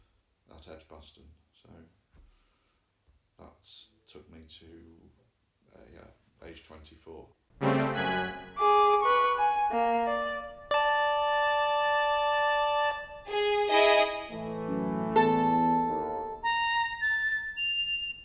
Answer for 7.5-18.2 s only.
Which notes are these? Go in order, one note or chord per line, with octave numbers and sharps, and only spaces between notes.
C#3 G3 A3 C4
F#2 G#5 F#6 B6
G#4 D6
B4 C#6
G#5
A#3
D5
D5 A5
G#4
E4 G#4 D#5 G#5 D#6
A2 E3 A3
F#2
E2 A4
D#2
A#5
A6
F7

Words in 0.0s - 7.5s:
at Edgbaston. So that took me to uh, yeah age 24.